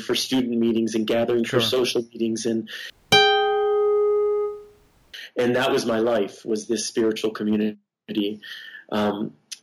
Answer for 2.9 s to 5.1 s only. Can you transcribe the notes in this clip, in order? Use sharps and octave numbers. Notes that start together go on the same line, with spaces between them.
G#4 G5